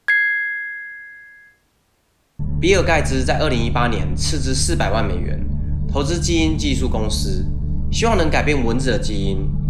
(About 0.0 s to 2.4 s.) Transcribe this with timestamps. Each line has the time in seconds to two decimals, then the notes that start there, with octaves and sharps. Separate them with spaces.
0.08 G#6 C7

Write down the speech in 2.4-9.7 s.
比尔盖茨在2018年斥资400万美元 投资基因技术公司，希望能改变蚊子的基因，